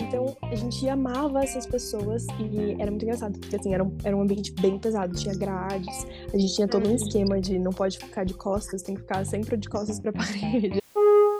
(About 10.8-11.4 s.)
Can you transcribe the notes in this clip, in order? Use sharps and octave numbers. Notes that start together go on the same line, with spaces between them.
G#4